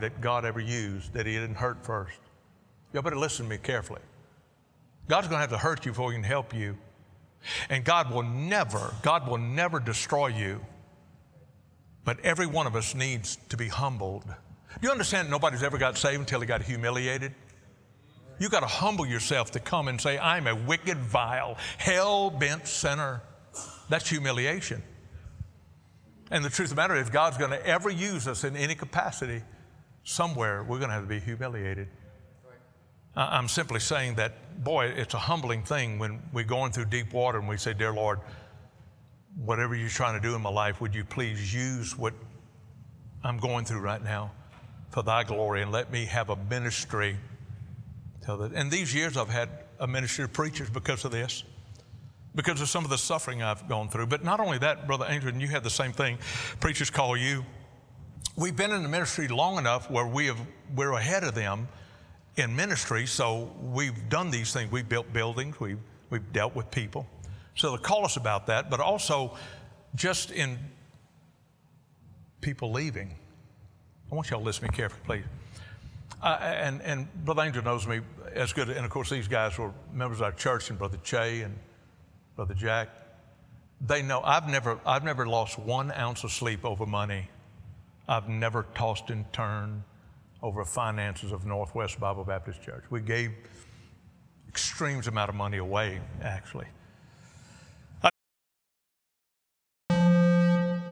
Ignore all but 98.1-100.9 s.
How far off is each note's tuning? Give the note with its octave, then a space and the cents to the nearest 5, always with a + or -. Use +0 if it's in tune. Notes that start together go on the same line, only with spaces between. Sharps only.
F3 -5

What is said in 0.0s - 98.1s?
that God ever used that he didn't hurt first. Y'all better listen to me carefully. God's going to have to hurt you before he can help you. And God will never, God will never destroy you. But every one of us needs to be humbled. Do you understand nobody's ever got saved until he got humiliated? You got to humble yourself to come and say, I'm a wicked, vile, hell bent sinner. That's humiliation. And the truth of the matter is, if God's going to ever use us in any capacity, somewhere we're going to have to be humiliated. I'm simply saying that, boy, it's a humbling thing when we're going through deep water and we say, Dear Lord, whatever you're trying to do in my life, would you please use what I'm going through right now for thy glory and let me have a ministry. And these years I've had a ministry of preachers because of this because of some of the suffering I've gone through. But not only that, Brother Andrew, and you have the same thing. Preachers call you. We've been in the ministry long enough where we have, we're ahead of them in ministry, so we've done these things. We've built buildings, we've, we've dealt with people. So they call us about that, but also just in people leaving. I want y'all to listen to me carefully, please. Uh, and, and Brother Angel knows me as good, and of course, these guys were members of our church, and Brother Che, and Brother Jack, they know I've never, I've never lost one ounce of sleep over money. I've never tossed and turned over finances of Northwest Bible Baptist Church. We gave extremes amount of money away, actually. I